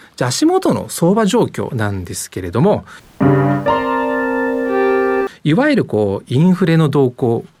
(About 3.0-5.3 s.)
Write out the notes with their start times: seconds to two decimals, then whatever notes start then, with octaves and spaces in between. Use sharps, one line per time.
3.21 G2 C#3 G3
3.66 C4 A#4 D5 A5 A#5 C6
4.67 G4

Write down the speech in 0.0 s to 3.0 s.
じゃあ足元の相場状況なんですけれども、